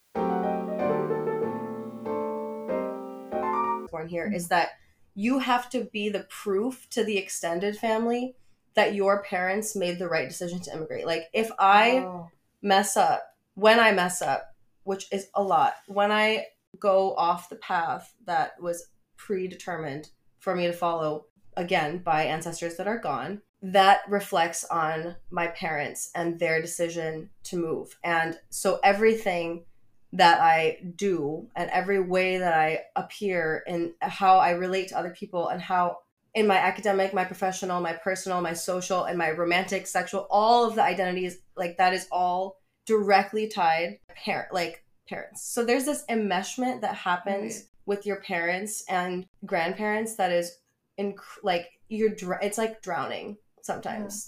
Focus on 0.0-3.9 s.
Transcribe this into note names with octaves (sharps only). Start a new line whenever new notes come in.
F#3 A3 C4 G4 A#4 G5
F#5
D#5 G5
D#5
D#3 G3 A#3 F#4 C5 D5 F#5
A4
G4
A4
A4
A#2 A3 C4 A4
A3 D4 A4 C5
G3 C4 G4 A#4 C5 D#5
A3 C4 F#4 D#5 G5
A5 C6
A#5 D6
A#5 D6